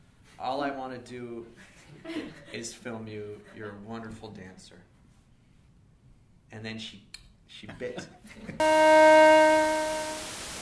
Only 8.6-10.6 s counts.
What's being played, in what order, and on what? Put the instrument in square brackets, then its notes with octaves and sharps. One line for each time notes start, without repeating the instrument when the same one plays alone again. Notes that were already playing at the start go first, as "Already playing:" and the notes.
Already playing: [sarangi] D#4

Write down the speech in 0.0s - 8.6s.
all I want to do is film you. You're a wonderful dancer. And then she she bit.